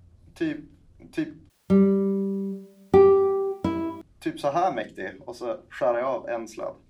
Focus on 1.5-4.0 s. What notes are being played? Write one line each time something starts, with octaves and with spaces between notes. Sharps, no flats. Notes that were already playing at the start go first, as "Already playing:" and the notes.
G3
G4
E4